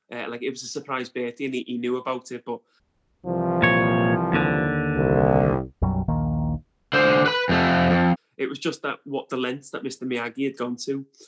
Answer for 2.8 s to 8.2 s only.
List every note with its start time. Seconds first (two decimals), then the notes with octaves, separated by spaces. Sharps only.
3.26 C2 E3 F3
3.62 A#2 C#5
4.33 D#2 D3
4.97 C2
5.82 B1 F#2 F#3 G3
6.08 A#1 D#2 D#3 A#3
6.93 D3 C5
7.26 B4 B5
7.49 F2 A3
7.90 F2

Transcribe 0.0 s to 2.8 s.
Uh, like it was a surprise birthday and he, he knew about it, but